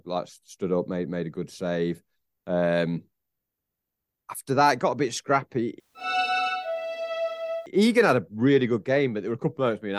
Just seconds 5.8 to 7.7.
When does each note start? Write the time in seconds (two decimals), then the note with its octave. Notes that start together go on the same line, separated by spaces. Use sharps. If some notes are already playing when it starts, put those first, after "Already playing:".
6.00 F#5 E6
6.65 E5